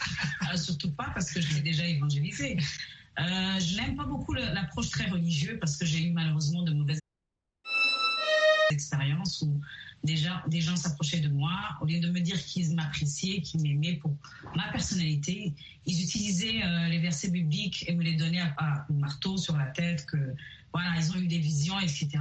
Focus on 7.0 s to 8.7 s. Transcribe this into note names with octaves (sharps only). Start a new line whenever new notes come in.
E6
D#5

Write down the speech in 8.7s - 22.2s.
expériences où déjà des gens s'approchaient de moi. Au lieu de me dire qu'ils m'appréciaient, qu'ils m'aimaient pour ma personnalité, ils utilisaient euh, les versets bibliques et me les donnaient à, marteau sur la tête que voilà, ils ont eu des visions, etc.